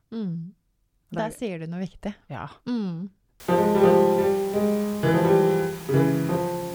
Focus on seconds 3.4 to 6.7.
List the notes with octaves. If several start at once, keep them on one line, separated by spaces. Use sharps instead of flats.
F3
G#3
G3
F3
G3
G#3
E3
F3
G3
C#3
E3
F3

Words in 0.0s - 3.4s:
Mm. Der, Der er, sier du noe viktig. ja. Mm.